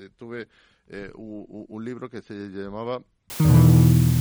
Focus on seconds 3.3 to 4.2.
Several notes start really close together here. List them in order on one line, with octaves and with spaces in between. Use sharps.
D#3 E2 B2 E3